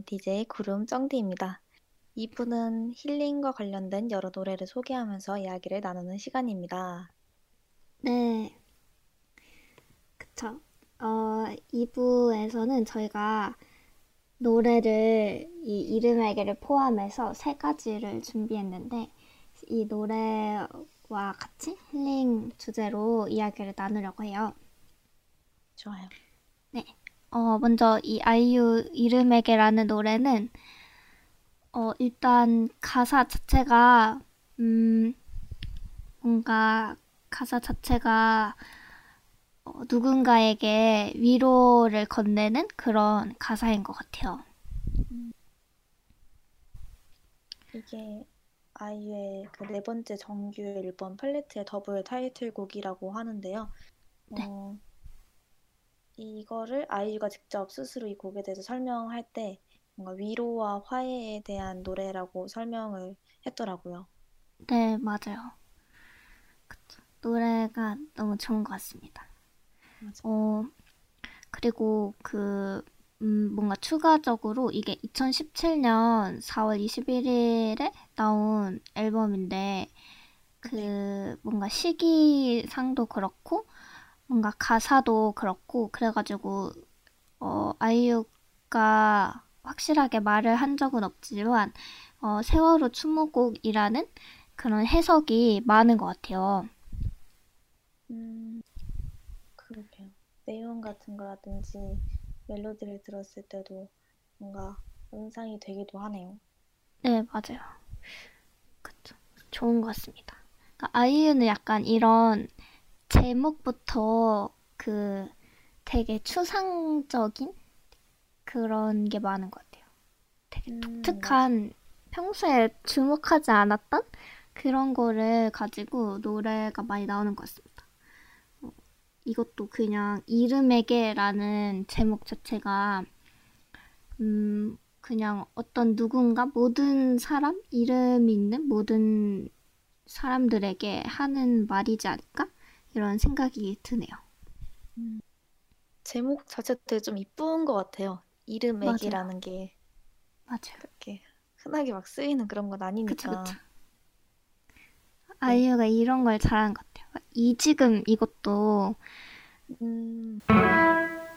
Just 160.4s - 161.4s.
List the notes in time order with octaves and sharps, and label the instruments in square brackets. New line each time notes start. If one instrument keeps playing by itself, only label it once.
[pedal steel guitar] A3
F#3
E4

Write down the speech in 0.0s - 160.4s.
DJ 구름 쩡디입니다. 2부는 힐링과 관련된 여러 노래를 소개하면서 이야기를 나누는 시간입니다. 네. 그쵸. 어, 2부에서는 저희가 노래를 이 이름에게를 포함해서 세 가지를 준비했는데 이 노래와 같이 힐링 주제로 이야기를 나누려고 해요. 좋아요. 네. 어, 먼저 이 아이유 이름에게라는 노래는 어, 일단 가사 자체가 음, 뭔가 가사 자체가 어, 누군가에게 위로를 건네는 그런 가사인 것 같아요. 이게 아이유의 그네 번째 정규 앨범 팔레트의 더블 타이틀곡이라고 하는데요. 네. 어, 이거를 아이유가 직접 스스로 이 곡에 대해서 설명할 때 뭔가 위로와 화해에 대한 노래라고 설명을 했더라고요. 네, 맞아요. 그쵸. 노래가 너무 좋은 것 같습니다. 맞아. 어, 그리고 그, 음, 뭔가 추가적으로 이게 2017년 4월 21일에 나온 앨범인데, 그, 뭔가 시기상도 그렇고, 뭔가 가사도 그렇고, 그래가지고, 어, 아이유가 확실하게 말을 한 적은 없지만, 어, 세월호 추모곡이라는 그런 해석이 많은 것 같아요. 음, 그러게요. 내용 같은 거라든지 멜로디를 들었을 때도 뭔가 연상이 되기도 하네요. 네, 맞아요. 그쵸. 좋은 것 같습니다. 그러니까 아이유는 약간 이런 제목부터 그 되게 추상적인 그런 게 많은 것 같아요. 되게 음, 독특한 평소에 주목하지 않았던 그런 거를 가지고 노래가 많이 나오는 것 같습니다. 어, 이것도 그냥 이름에게라는 제목 자체가 음, 그냥 어떤 누군가 모든 사람 이름 있는 모든 사람들에게 하는 말이지 않을까? 이런 생각이 드네요. 제목 자체도 되게 좀 이쁜 것 같아요. 이름액이라는 게 맞아요. 그렇게 흔하게 막 쓰이는 그런 건 아니니까. 그쵸. 아이유가 이런 걸 잘하는 것 같아요. 이 지금 이것도 음,